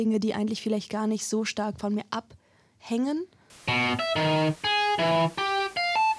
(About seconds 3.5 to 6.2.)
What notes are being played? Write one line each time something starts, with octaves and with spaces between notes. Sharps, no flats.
B2
E5
D#3
G#4
E3
G4
F5
A5